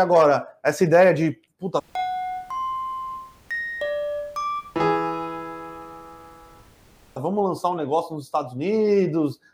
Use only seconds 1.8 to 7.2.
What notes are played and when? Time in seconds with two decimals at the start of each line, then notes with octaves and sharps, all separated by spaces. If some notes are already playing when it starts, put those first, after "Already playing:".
1.95 F#5
2.50 C6
3.51 A#6
3.81 D5
4.36 D6
4.76 E3 G#4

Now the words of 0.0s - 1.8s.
agora, essa ideia de, puta,